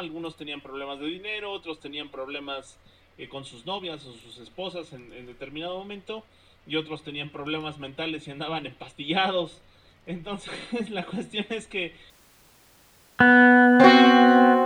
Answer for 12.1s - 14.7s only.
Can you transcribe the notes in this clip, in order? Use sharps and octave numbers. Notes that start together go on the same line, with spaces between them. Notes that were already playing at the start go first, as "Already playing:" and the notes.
B3
C4 F#4